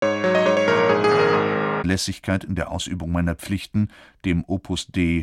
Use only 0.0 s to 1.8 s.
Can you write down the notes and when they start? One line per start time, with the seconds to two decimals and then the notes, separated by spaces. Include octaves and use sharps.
0.02 G#2 C#5
0.24 F#3 C#5
0.35 D#5
0.46 G#2 C#5
0.57 C#5
0.67 A#1 A#4
0.79 A#4
0.89 G#2 G#4
1.04 G#4
1.11 G#1
1.19 A#4
1.33 G#2
1.55 G#1